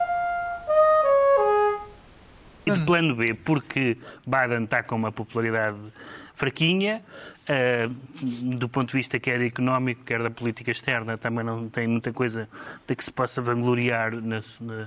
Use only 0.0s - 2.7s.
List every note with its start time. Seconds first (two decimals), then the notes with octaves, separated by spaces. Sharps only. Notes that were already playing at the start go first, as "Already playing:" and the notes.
Already playing: F5
0.68 D#5
1.04 C#5
1.38 G#4